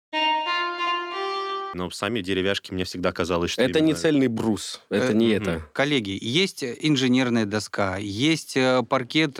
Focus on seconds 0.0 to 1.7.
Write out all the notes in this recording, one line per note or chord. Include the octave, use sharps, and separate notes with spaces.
D#4
F4
F4
G4